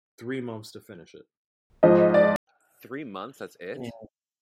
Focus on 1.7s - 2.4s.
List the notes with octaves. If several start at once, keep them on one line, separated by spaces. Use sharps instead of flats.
G#2 F3 D#5
D5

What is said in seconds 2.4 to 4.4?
Three months? That's it.